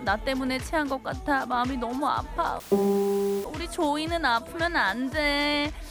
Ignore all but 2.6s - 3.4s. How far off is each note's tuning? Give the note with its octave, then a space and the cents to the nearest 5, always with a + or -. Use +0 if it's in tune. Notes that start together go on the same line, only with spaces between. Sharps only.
G3 +30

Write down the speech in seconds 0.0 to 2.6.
나 때문에 체한 것 같아. 마음이 너무 아파.